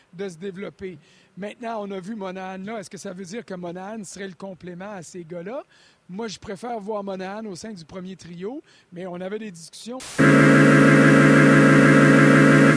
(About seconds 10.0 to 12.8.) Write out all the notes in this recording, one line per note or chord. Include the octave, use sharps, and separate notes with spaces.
D3 G#3 A#3 C4 C#4 E4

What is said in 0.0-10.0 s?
se développer. Maintenant, on a vu Monahan là. Est-ce que ça veut dire que Monahan serait le complément à ces gars-là? Moi, je préfère voir Monahan au sein du premier trio, mais on avait des discussions